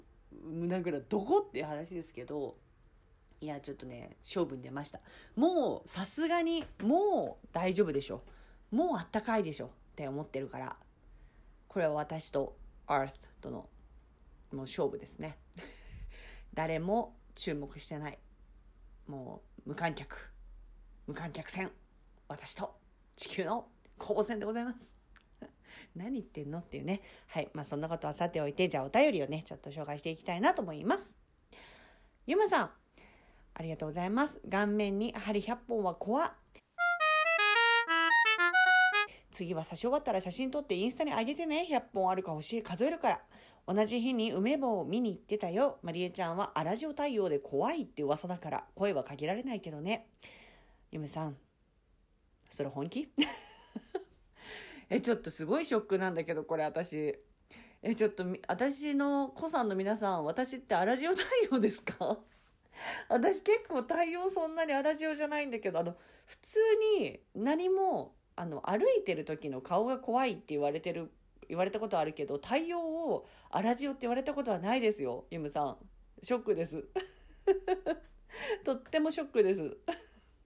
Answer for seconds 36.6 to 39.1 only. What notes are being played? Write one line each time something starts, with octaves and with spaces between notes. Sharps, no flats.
F5
D#5
E5
G#4
A#4
E4
A#5
A4
F4
F#5
F#5
G#4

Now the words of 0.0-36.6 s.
胸ぐらどこっていう話ですけど、いや、ちょっとね、勝負に出ました。もう、さすがに、もう大丈夫でしょ。もうあったかいでしょって思ってるから。これは私とアースとのもう勝負ですね。誰も注目してない。もう無観客。無観客戦。私と地球の攻防戦でございます。何言ってんのっていうね。はい。まあそんなことはさておいて、じゃあお便りをね、ちょっと紹介していきたいなと思います。ゆまさん、ありがとうございます。顔面に針100本は怖